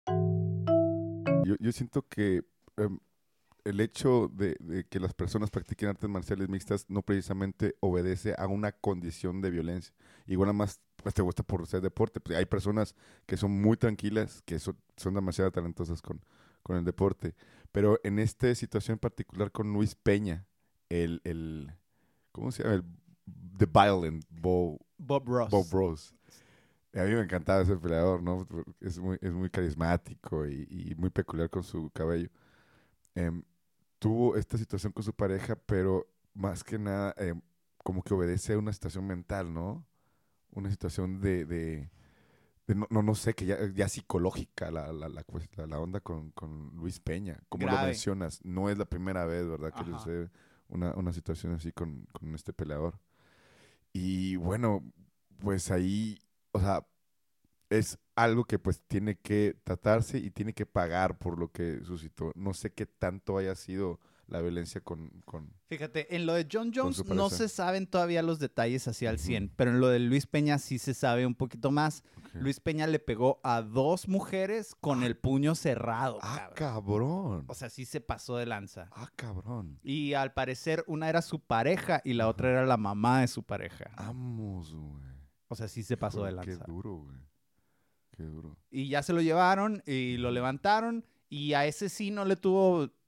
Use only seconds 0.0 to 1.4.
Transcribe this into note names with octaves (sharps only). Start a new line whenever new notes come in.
G#2 E3 F#4 F#5
E4 E5
C#3 E3 C#4 C#5